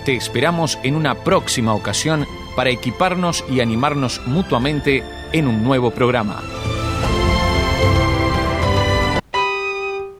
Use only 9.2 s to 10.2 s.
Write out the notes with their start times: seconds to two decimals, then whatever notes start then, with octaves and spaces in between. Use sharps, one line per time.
9.34 G4 B5 D#6